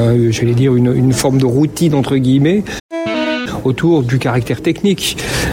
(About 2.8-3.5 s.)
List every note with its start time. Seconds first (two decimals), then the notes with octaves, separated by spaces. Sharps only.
2.92 E4
3.06 A3
3.14 B3 D#4
3.26 D#4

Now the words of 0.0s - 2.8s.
j'allais dire, une, forme de routine entre guillemets